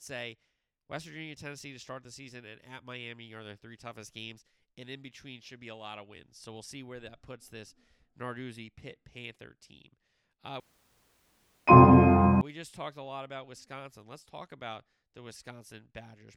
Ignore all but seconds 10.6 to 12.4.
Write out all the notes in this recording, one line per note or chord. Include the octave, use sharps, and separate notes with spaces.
C2 F2 F4 C6 D#7